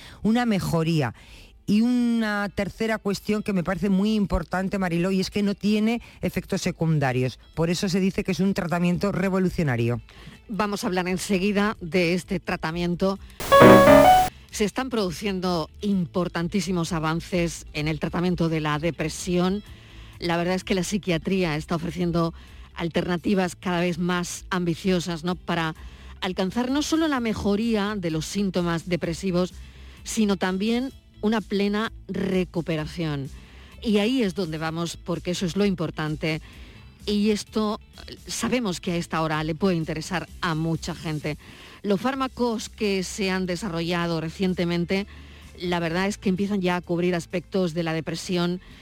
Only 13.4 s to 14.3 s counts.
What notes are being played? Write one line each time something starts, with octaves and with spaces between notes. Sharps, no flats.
C#5
B2 G3 B3 D#4
C#5
C#2 D5
F#5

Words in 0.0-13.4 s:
una mejoría. Y una tercera cuestión que me parece muy importante, Mariló, y es que no tiene efectos secundarios. Por eso se dice que es un tratamiento revolucionario. Vamos a hablar enseguida de este tratamiento